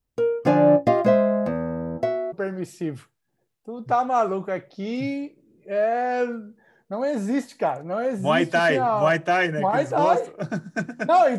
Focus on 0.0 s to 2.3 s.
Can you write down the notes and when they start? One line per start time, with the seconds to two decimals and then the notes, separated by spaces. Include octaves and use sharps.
0.18 A#4
0.45 D3 F3 D4 D5 G#5
0.87 F4 G4 D#5 F5
1.04 G#3 C5 E5
1.46 E2
2.03 F#4 E5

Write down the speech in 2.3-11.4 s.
permissivo. Tu tá maluco aqui? É, não existe, cara. Não existe. Muay Thai, Muay Thai, né? Muay Thai. Não, e